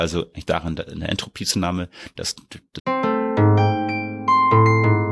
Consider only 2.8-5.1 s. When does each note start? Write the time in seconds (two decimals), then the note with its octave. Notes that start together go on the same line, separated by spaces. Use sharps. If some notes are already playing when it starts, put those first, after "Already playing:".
2.86 C4
3.03 A3
3.37 G#2
3.57 G5
3.89 D7
4.28 C6
4.51 A2
4.66 C7
4.83 G#2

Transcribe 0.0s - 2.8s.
also nicht darin, in der Entropiezunahme, dass die